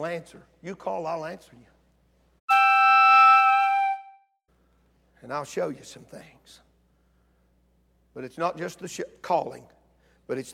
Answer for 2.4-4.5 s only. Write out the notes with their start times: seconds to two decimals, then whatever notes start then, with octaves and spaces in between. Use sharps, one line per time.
2.50 G5 E6